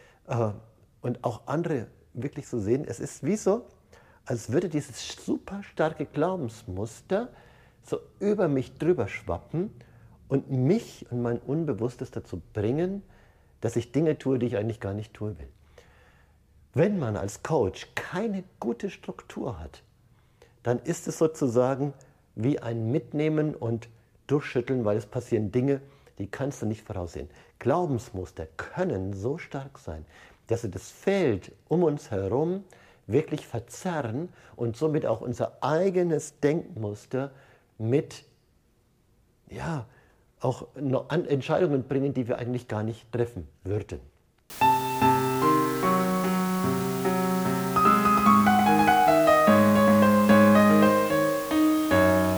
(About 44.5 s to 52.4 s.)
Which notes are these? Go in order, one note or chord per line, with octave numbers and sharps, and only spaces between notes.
C3 A5
C3 A5
D#3 C6
F#3 C#6
F#3
C3
F#3
C3
D#6
G#3 E6
D#6
D#6
G#2 C#6
F#5
F#5
D#3 G#5
G#5
F#5
D#3 E5
D#5
G#2 C#5
C#5
G#2
C5
G#2 C#5
D#5
D#3
C5
D#3 C#5
D#4
F#2 C#5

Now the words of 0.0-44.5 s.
äh, und auch andere wirklich so sehen, es ist wie so, als würde dieses super starke Glaubensmuster so über mich drüber schwappen und mich und mein Unbewusstes dazu bringen, dass ich Dinge tue, die ich eigentlich gar nicht tun will. Wenn man als Coach keine gute Struktur hat, dann ist es sozusagen wie ein Mitnehmen und Durchschütteln, weil es passieren Dinge, die kannst du nicht voraussehen. Glaubensmuster können so stark sein, dass sie das Feld um uns herum wirklich verzerren und somit auch unser eigenes Denkmuster mit, ja, auch Entscheidungen bringen, die wir eigentlich gar nicht treffen würden.